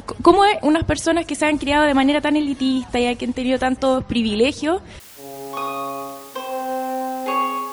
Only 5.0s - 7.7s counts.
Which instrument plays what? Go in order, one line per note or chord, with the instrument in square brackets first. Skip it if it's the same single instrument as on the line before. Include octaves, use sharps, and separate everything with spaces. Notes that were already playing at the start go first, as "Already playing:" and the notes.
[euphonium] C#3
[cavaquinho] C#6 D#6
[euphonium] C4 [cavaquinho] C5
[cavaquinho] G#4 C#5